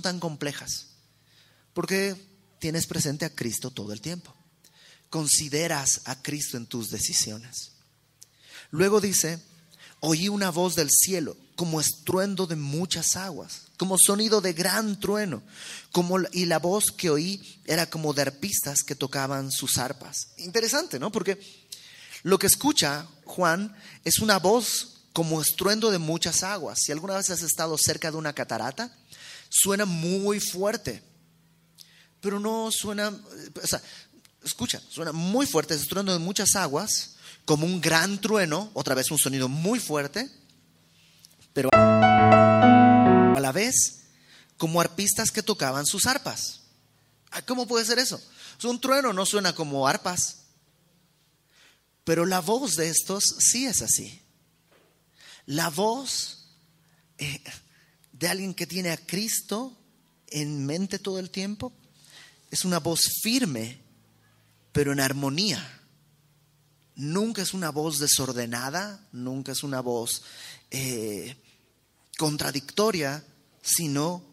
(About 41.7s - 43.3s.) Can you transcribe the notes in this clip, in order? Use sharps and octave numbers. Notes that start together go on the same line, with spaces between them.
A2 E5
F#5
A2
E5
B3 F#5
F#3